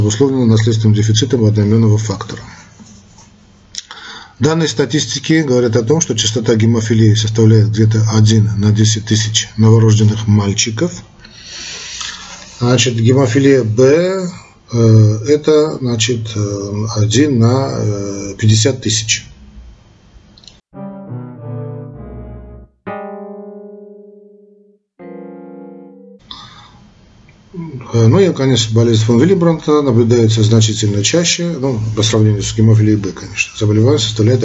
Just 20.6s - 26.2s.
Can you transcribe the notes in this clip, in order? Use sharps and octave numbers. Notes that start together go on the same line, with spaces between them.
C#3 G3
B2 D#3
A#2 D3 B3
B1 A#2 G#3
G3 G#3
F3 G3 C#4 A#4 B4